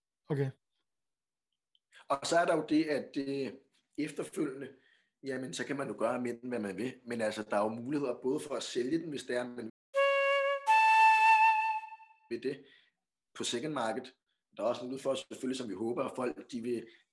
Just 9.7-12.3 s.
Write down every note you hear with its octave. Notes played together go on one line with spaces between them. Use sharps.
C#5
A5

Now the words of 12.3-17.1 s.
vil det, på second market. Der er også mulighed for, selvfølgelig, som vi håber, at folk de vil